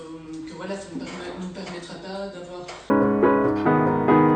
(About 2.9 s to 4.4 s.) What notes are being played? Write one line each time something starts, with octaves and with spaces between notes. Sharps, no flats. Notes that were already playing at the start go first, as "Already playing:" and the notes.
Already playing: G#2 G#3 C#4 B4
G#2
G#3 C#4 B4
G#2
D#3 B3 G#4
G#2
D#3 B3 G#4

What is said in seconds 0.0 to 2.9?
que voilà, ça ne permet- nous permettra pas d'avoir